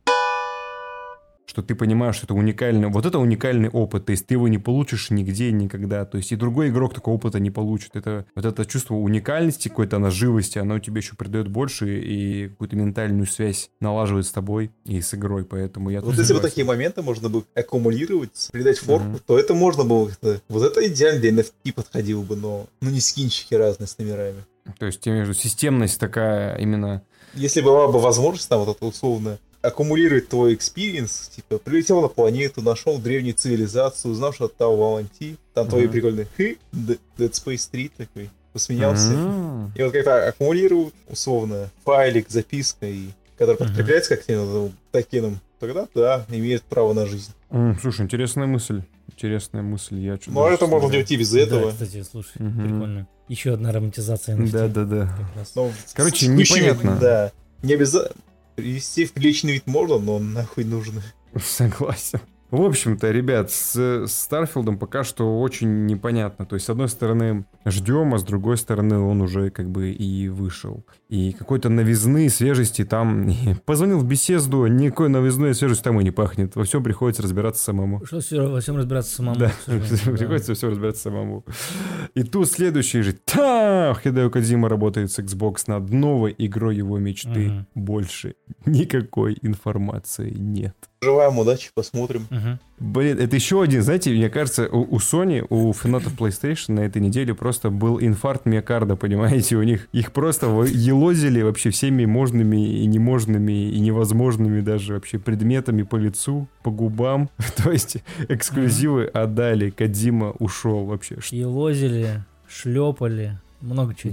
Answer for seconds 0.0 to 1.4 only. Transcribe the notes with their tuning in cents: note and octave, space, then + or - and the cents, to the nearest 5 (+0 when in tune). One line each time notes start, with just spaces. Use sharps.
B4 +0 D5 +0 G#5 +0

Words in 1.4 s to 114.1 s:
что ты понимаешь, что это уникальный, вот это уникальный опыт, то есть ты его не получишь нигде никогда, то есть и другой игрок такого опыта не получит. Это вот это чувство уникальности какой-то, она живости, оно тебе еще придает больше и какую-то ментальную связь налаживает с тобой и с игрой, поэтому я Вот если бы такие моменты можно было аккумулировать, придать форму, Мгм. то это можно было как-то... Вот это идеально для NFT подходило бы, но... Ну, не скинчики разные с номерами. То есть, виду, системность такая именно... Если была бы возможность, там, вот это условно, аккумулировать твой experience, типа, прилетел на планету, нашел древнюю цивилизацию, узнал, что это Tau Volantis, там твои прикольные хы, Dead Space 3 такой, посмеялся. И вот как-то аккумулируют, условно, файлик, записка, и который Мгм. подкрепляется как-то токеном, тогда да, имеет право на жизнь. Слушай, интересная мысль. Интересная мысль. Я чё- Ну, это можно делать и без Да, этого. кстати, слушай, Мгм. прикольно. Еще одна романтизация NFT. Да-да-да. Как раз. Ну, Короче, непонятно. Да. Не обязательно. Привести в приличный вид можно, но нахуй нужно. Согласен. В общем-то, ребят, с Старфилдом пока что очень непонятно. То есть, с одной стороны, ждем, а с другой стороны, он уже как бы и вышел. И какой-то новизны, свежести там... Позвонил в беседу, никакой новизной и свежести там и не пахнет. Во всем приходится разбираться самому. Что все, во всем разбираться самому. Да, приходится все разбираться самому. И тут следующий же. Та! Хидео Кодзима работает с Xbox над новой игрой его мечты. Больше никакой информации нет. Желаем удачи, посмотрим. Мгм. Блин, это еще один, знаете, мне кажется, у, у Sony, у фанатов PlayStation на этой неделе просто был инфаркт миокарда, понимаете, у них их просто елозили вообще всеми можными и неможными и невозможными даже вообще предметами по лицу, по губам. То есть эксклюзивы отдали, Кадима ушел вообще. Ш- И лозили, шлепали, много чего.